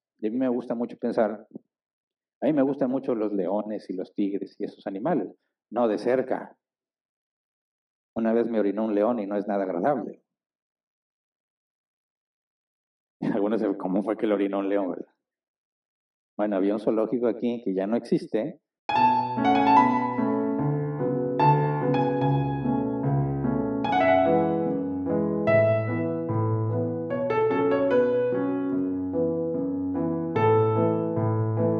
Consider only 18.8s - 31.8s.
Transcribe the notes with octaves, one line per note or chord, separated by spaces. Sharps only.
G#5
B2 A5
A3 C#4
F#5
G#5
A5
B2 B5
A3 C#4
D2
C#3 F#3 B3
D2 A5
C#3 F#3 B3
G#5
C#2 G#5
B2 A3 C#4
C#2
B2 A3 C#4
F#2 G#5
F#5
E5
F#5
E3 G#3
F#2
E3 G#3
A2 E5
E3 B3
A2
E3 B3
B2 C#5
A4
F#3 C#4 A4
C#5
B2 B4
F#3 C#4
F#2
E3 B3
F#2
E3 B3
A2 A4
E3 A3
A2
E3 A3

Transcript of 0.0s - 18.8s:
Y a mí me gusta mucho pensar, a mí me gustan mucho los leones y los tigres y esos animales, no de cerca. Una vez me orinó un león y no es nada agradable. ¿Cómo fue que le orinó un león, verdad? Bueno, había un zoológico aquí que ya no existe,